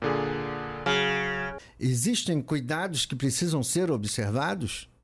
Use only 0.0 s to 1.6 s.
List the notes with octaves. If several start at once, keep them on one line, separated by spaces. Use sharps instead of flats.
A#2 D3 G#4
C#3 F#3 F6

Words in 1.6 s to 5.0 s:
Existem cuidados que precisam ser observados?